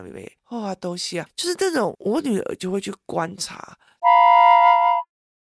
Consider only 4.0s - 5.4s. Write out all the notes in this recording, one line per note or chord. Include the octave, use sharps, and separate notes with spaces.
F5 A#5 B5